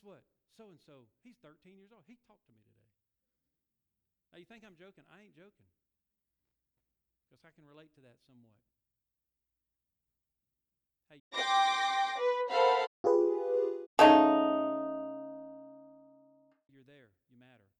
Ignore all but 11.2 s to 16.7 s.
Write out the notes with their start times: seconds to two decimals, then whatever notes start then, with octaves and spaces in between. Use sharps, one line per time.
11.34 G5 C6 D6 A#6
12.19 B4
12.49 A4 A#4 C5 F5 F#5 B5
13.04 F4 G4 G#4 B4
13.99 C#3 A3 D#4